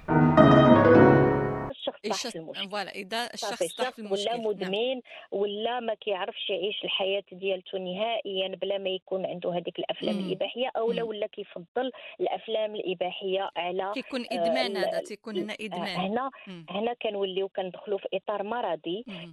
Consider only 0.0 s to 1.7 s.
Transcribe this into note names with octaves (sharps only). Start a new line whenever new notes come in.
E2 D#3
C#2 C#3 E3 D#5
D#5
A#1 G#2 E3
C#5
B4
C#2 C#3 E3 F#4